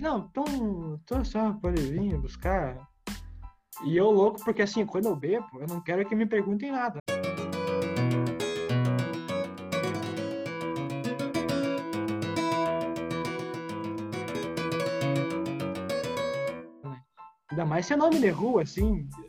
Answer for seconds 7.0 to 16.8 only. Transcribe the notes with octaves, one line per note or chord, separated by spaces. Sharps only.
F#2 C#5
E3 C#5
F#2 G#4
E3 B4
F#2
E3
B2
E2
E2
E2 G#4
E2
B2
F#2
E3
E3
F#2 C#5
F#2
F#2
E3 C#5
F#4
G#2
E4
E3 F#4
G#2 C#4
G#2
E3
E2
C#3
C#3
C#3 B3
E2 C#4
E2 E4
E3 C#4
E3
E3
G#2
G#2
E3
E3 E4
E3
E2
E2
E2
E3
E3 F#4
E3
E3
G#2
G#2
G#2
E3 F#4
E2
G#4
E2
E3 B4
E3
C#5
E3
C#3
E3
F#2
C#3
F#2
F#2
E2 C#5
E2 B4
E2 C#5
C#3
E2